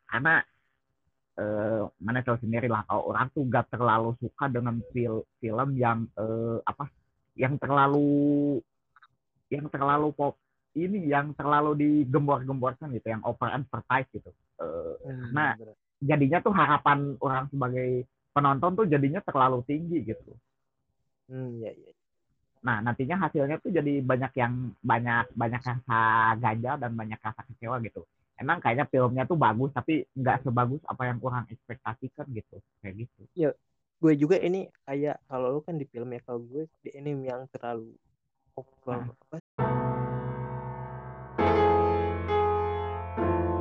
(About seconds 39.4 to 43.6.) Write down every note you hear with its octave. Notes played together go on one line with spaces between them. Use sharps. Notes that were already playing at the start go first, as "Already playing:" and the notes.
C2 B2 A3 A4
F2 E3 A3 G#4
A4
G#4
G#4
F2 E3 A3 F4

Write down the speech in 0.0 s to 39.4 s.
karena eh, mana tahu sendiri lah kalau orang tuh gak terlalu suka dengan fil film yang eh, apa, yang terlalu yang terlalu pop ini yang terlalu digembor-gemborkan gitu, yang over advertise gitu. Eh, Hmm, Nah, bener. jadinya tuh harapan orang sebagai penonton tuh jadinya terlalu tinggi gitu. hmm ya ya Nah, nantinya hasilnya tuh jadi banyak yang banyak banyak rasa ganja dan banyak rasa kecewa gitu. Emang kayaknya filmnya tuh bagus tapi nggak sebagus apa yang kurang ekspektasikan gitu. Kayak gitu. gue juga ini kayak kalau lu kan di film ya kalau gue di anime yang terlalu over Hmm. apa